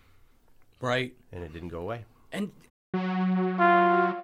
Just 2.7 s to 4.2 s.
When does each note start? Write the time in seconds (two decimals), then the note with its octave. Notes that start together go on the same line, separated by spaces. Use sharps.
2.94 F#3
3.60 F4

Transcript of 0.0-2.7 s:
right. and it didn't go away. And